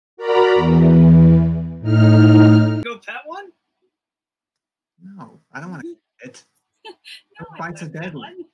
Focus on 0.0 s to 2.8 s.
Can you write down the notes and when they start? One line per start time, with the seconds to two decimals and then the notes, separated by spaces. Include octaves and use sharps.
0.17 F#4 A#4 D5 A#5 B5
0.55 E2 E3
1.81 A2 D#4 F6